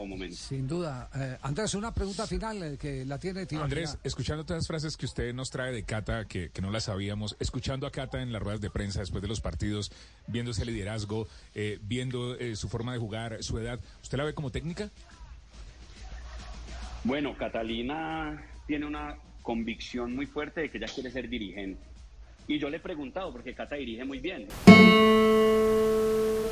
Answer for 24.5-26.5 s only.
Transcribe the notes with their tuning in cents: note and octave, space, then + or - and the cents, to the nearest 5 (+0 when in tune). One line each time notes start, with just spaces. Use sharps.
A3 -10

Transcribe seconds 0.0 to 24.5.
momento. Sin duda. Eh, Andrés, una pregunta final eh, que la tiene Andrés, escuchando todas las frases que usted nos trae de Cata, que, no las sabíamos, escuchando a Cata en las ruedas de prensa después de los partidos, viendo ese liderazgo, eh, viendo su forma de jugar, su edad, ¿usted la ve como técnica? Bueno, Catalina tiene una convicción muy fuerte de que ella quiere ser dirigente y yo le he preguntado, porque Cata dirige muy bien.